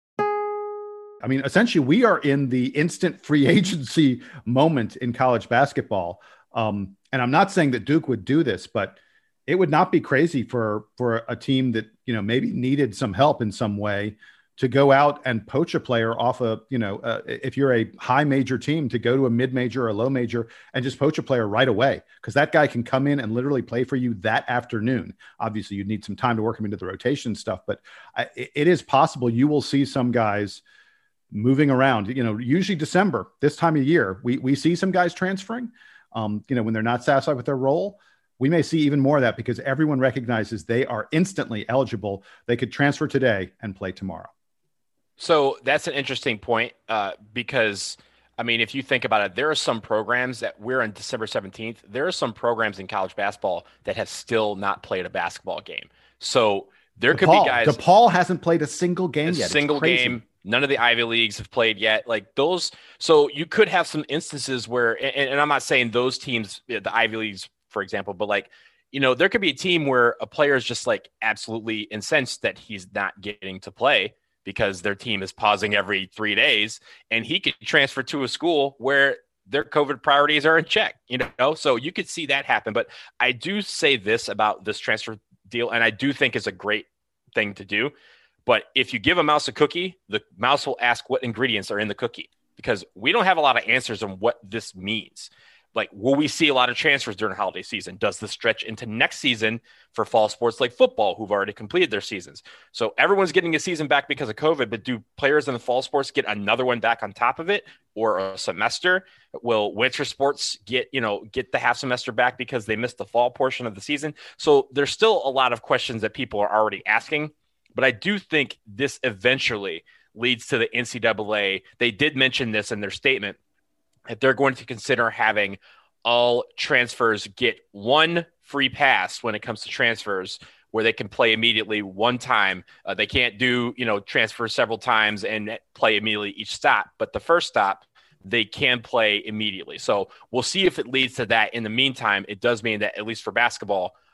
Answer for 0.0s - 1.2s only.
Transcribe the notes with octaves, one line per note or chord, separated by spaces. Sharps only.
G#4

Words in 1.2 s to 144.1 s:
I mean, essentially, we are in the instant free agency moment in college basketball. Um, and I'm not saying that Duke would do this, but it would not be crazy for for a team that you know maybe needed some help in some way to go out and poach a player off a, you know, uh, if you're a high major team to go to a mid major or a low major and just poach a player right away because that guy can come in and literally play for you that afternoon. Obviously, you need some time to work him into the rotation stuff, but I, it is possible you will see some guys moving around. You know, usually December, this time of year, we, we see some guys transferring, um, you know, when they're not satisfied with their role we may see even more of that because everyone recognizes they are instantly eligible. They could transfer today and play tomorrow. So that's an interesting point uh, because, I mean, if you think about it, there are some programs that we're on December 17th. There are some programs in college basketball that have still not played a basketball game. So there DePaul, could be guys. DePaul hasn't played a single game a yet. Single game. None of the Ivy leagues have played yet. Like those. So you could have some instances where, and, and I'm not saying those teams, the Ivy leagues, for example, but like you know, there could be a team where a player is just like absolutely incensed that he's not getting to play because their team is pausing every three days, and he could transfer to a school where their COVID priorities are in check, you know? So you could see that happen. But I do say this about this transfer deal, and I do think it's a great thing to do. But if you give a mouse a cookie, the mouse will ask what ingredients are in the cookie because we don't have a lot of answers on what this means. Like, will we see a lot of transfers during the holiday season? Does this stretch into next season for fall sports like football who've already completed their seasons? So everyone's getting a season back because of COVID, but do players in the fall sports get another one back on top of it or a semester? Will winter sports get, you know, get the half semester back because they missed the fall portion of the season? So there's still a lot of questions that people are already asking, but I do think this eventually leads to the NCAA. They did mention this in their statement that they're going to consider having all transfers get one free pass when it comes to transfers where they can play immediately one time. Uh, they can't do, you know, transfer several times and play immediately each stop, but the first stop they can play immediately. So we'll see if it leads to that. In the meantime, it does mean that at least for basketball,